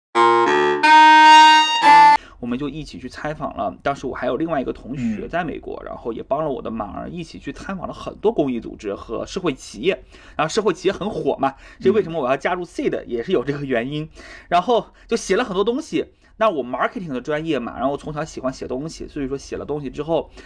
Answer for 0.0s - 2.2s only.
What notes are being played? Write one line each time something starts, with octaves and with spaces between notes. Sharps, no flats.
A#2
D2
D#4
A#5
E3 D4 A5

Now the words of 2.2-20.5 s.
我们就一起去采访了。当时我还有另外一个同学在美国，然后也帮了我的忙，一起去采访了很多公益组织和社会企业。然后社会企业很火嘛，这为什么我要加入 seed 也是有这个原因。然后就写了很多东西。那我 marketing 的专业嘛，然后从小喜欢写东西，所以说写了东西之后